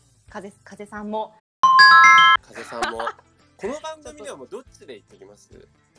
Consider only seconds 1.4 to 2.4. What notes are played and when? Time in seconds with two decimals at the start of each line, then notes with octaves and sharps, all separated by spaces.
1.63 C6
1.79 G#6
1.91 E6
2.04 C7
2.18 G7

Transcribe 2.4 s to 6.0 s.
風さんも。この番組ではもうどっちで行ってきます？